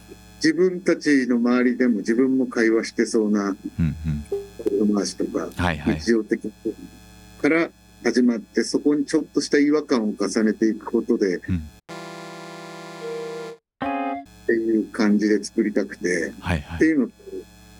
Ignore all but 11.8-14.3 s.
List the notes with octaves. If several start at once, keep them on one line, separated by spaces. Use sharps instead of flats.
E3 G3 F4
A#4
C4 C#4 G#4 F5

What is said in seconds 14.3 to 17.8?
ていう感じで作りたくて、はいはい、っていうのと